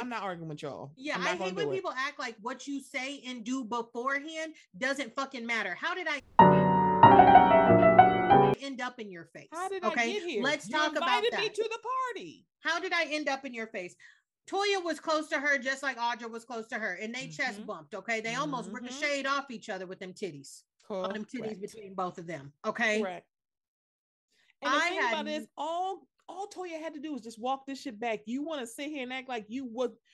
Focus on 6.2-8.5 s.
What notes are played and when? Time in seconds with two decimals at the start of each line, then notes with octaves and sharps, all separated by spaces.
6.39 F#2 D3 F#3 B3 D4 A#5
7.03 B1 B2 G3 C#4 A#5
7.11 G5
7.19 F#5
7.27 G5
7.35 F#5
7.51 E5
7.66 A#1 A#2 F#3 A#3 E5
7.82 E5
7.98 F#5
8.30 C#3 G3 B3 G5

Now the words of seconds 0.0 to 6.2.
I'm not arguing with y'all. yeah not i hate when it. people act like what you say and do beforehand doesn't fucking matter how did i